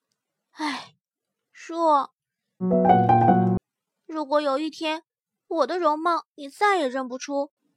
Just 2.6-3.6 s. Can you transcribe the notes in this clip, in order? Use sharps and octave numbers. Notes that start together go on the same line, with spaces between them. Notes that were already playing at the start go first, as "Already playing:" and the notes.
Already playing: F#3
B3 E5
G5
A#2 F#5
A#2 G5
G5
F#3 F#5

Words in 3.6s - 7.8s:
如果有一天我的容貌你再也认不出，